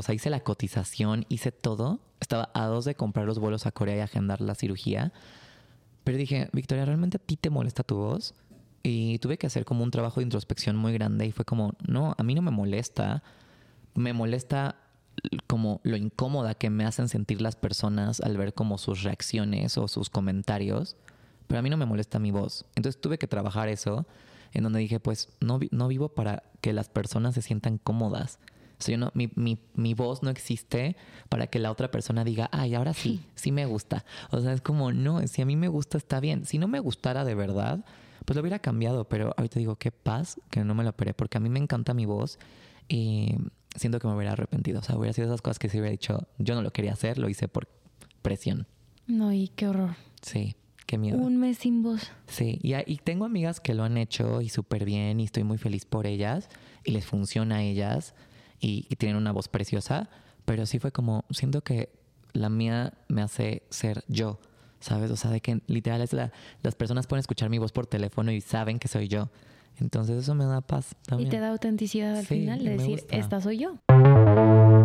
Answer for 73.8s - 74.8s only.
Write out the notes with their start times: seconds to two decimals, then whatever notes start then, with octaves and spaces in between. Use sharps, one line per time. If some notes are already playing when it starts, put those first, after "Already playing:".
73.89 C3
74.05 C#3
74.16 A2
74.26 G#2
74.37 A2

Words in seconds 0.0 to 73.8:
O sea, hice la cotización, hice todo. Estaba a dos de comprar los vuelos a Corea y agendar la cirugía. Pero dije, Victoria, ¿realmente a ti te molesta tu voz? Y tuve que hacer como un trabajo de introspección muy grande y fue como, no, a mí no me molesta. Me molesta como lo incómoda que me hacen sentir las personas al ver como sus reacciones o sus comentarios. Pero a mí no me molesta mi voz. Entonces tuve que trabajar eso en donde dije, pues no, no vivo para que las personas se sientan cómodas. O sea, yo no, mi, mi, mi, voz no existe para que la otra persona diga, ay, ahora sí, sí me gusta. O sea, es como, no, si a mí me gusta, está bien. Si no me gustara de verdad, pues lo hubiera cambiado. Pero ahorita digo, qué paz que no me lo operé, porque a mí me encanta mi voz y siento que me hubiera arrepentido. O sea, hubiera sido esas cosas que se hubiera dicho, yo no lo quería hacer, lo hice por presión. No, y qué horror. Sí. Qué miedo. Un mes sin voz. Sí, y, y tengo amigas que lo han hecho y súper bien y estoy muy feliz por ellas y les funciona a ellas y, tienen una voz preciosa, pero sí fue como, siento que la mía me hace ser yo, ¿sabes? O sea, de que literal es la, las personas pueden escuchar mi voz por teléfono y saben que soy yo. Entonces eso me da paz también. Y te da autenticidad al final de decir, esta soy yo.